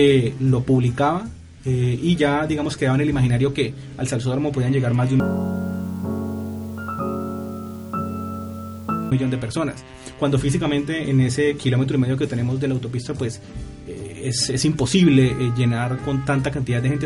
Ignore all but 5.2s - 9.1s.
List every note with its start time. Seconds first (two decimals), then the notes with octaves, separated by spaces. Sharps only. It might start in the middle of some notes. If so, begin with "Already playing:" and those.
Already playing: F#2 C#3 F#3 A3 F6
6.03 F#2 C#3 F#3 A3
6.78 F6
6.88 E6
6.98 F#2 C#3 F#3 A3 D#6
7.93 F#2 C#3 F#3 A3 E6
8.88 E3 A3 E6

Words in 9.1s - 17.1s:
millón de personas. Cuando físicamente en ese kilómetro y medio que tenemos de la autopista pues es, imposible eh, llenar con tanta cantidad de gente.